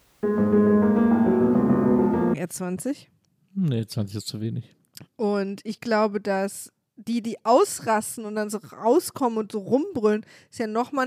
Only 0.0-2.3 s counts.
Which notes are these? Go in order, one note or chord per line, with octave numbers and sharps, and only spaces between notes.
G#3
G#2
G#3
G#3
A#3
A#3
A2
F#3
B2
C#2
C#2
B2
F3
A#3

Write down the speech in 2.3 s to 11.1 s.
eher 20. Hm, Nee, 20 ist zu wenig. Und ich glaube, dass die, die ausrasten und dann so rauskommen und so rumbrüllen, ist ja nochmal